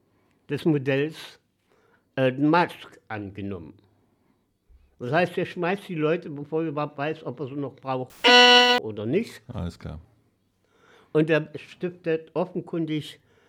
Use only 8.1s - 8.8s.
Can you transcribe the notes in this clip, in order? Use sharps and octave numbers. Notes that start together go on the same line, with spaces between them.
B3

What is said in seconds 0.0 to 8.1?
des Modells äh, Mask angenommen. Das heißt, er schmeißt die Leute, bevor er überhaupt weiß, ob er sie noch braucht